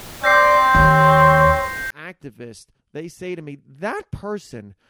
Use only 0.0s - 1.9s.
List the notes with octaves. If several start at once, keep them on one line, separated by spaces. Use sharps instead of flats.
C4 D5 G6 A#6 C7
D#2 C#5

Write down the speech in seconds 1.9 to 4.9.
activist, they say to me, that person